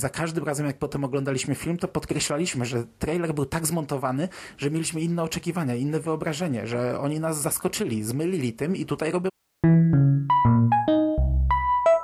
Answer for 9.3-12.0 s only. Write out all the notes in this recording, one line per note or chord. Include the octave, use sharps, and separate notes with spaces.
E3
C#3
B5
A#2
G#5
D#4
C2
B5
E5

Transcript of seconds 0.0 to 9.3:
Za każdym razem, jak potem oglądaliśmy film, to podkreślaliśmy, że trailer był tak zmontowany, że mieliśmy inne oczekiwania, inne wyobrażenie, że oni nas zaskoczyli, zmylili tym i tutaj robią